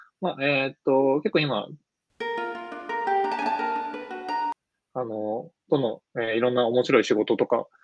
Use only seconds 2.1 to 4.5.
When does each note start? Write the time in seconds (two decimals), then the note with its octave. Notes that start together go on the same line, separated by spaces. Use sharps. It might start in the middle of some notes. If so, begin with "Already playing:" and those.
2.20 A#4
2.37 F4
2.55 F4
2.72 D4
2.89 A#4
3.07 G4
3.24 D4 A#5
3.31 A5
3.39 G#5
3.42 D4 A5
3.59 A#4
3.76 D4
3.94 B4
4.11 F#4
4.28 D4 A#5